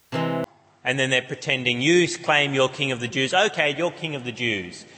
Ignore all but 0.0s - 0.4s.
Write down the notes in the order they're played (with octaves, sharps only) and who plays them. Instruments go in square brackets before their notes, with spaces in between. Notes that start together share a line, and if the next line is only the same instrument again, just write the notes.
[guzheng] C3 E3 G#3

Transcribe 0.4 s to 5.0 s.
And then they're pretending, you claim you're King of the Jews. Okay, you're King of the Jews.